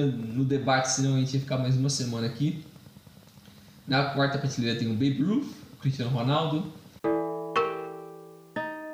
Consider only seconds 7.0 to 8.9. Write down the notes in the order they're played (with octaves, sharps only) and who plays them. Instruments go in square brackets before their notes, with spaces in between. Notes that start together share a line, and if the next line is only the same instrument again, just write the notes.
[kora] E3 [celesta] A4 D5
[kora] G4 [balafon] A#4 C#6
[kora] D#4 [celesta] A6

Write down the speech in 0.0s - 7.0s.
no debate, senão a gente ia ficar mais uma semana aqui. Na quarta prateleira tem o Babe Ruth, o Cristiano Ronaldo,